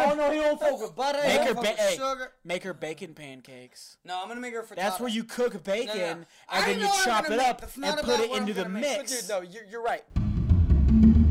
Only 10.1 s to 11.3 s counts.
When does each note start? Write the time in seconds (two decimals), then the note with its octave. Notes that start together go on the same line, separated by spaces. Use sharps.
10.16 G#2
10.37 A#1
10.49 F2
10.70 C#2
10.88 A3
11.03 D#2
11.15 G2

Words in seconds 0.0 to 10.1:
her- Oh no, he don't fuck with butter. Make He her don't ba- fuck hey, sugar. make her bacon pancakes. No, I'm gonna make her for. That's where you cook bacon No, no. I and then you know what I'm chop gonna it make. up That's and put it into the gonna make. mix. Dude, no, you're, you're right.